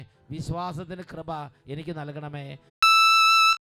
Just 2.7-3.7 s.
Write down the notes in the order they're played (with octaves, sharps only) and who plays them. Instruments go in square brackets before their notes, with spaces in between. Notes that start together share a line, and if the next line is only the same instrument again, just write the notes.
[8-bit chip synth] E6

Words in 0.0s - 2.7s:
വിശ്വാസത്തിന് കൃപ എനിക്ക് നൽകണമേ.